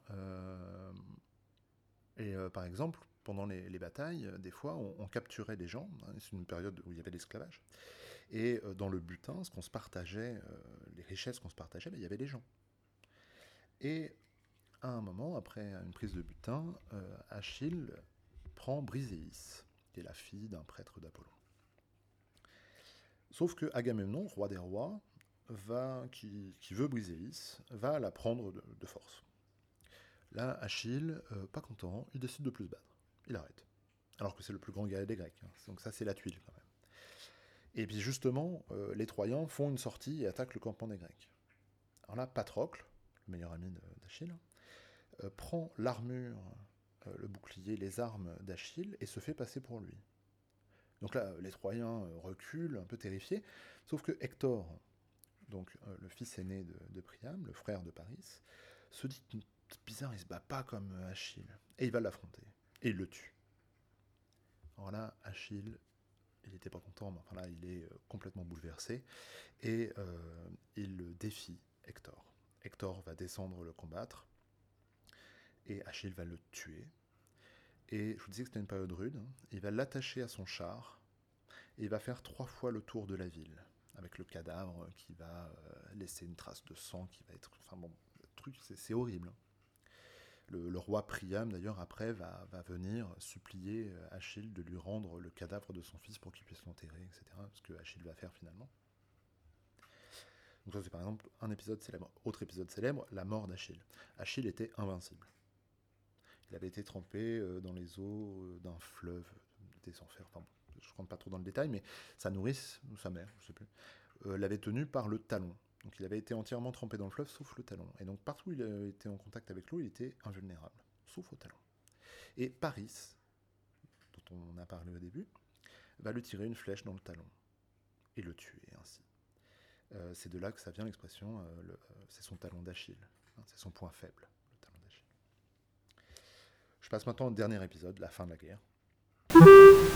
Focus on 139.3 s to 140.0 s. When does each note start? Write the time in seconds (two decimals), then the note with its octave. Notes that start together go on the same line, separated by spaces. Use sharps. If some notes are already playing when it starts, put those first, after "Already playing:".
139.35 E4
139.40 E3
139.45 G4